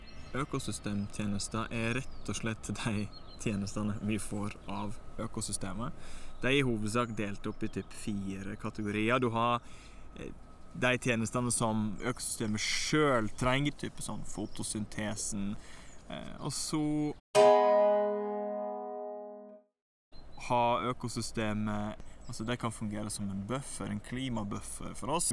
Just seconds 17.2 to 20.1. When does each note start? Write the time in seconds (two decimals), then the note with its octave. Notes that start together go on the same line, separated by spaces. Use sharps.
17.35 G#3 B3